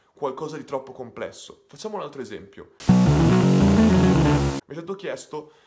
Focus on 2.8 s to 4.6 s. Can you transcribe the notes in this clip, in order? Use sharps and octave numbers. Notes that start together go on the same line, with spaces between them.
B2 F#3
C#2 D3
E3
B2
F#3
C#3 F#3
E2 G3
E2 A3
F#3
C#3
F#3
C#2 E3
D3
C#2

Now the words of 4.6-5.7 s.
Mi è stato chiesto,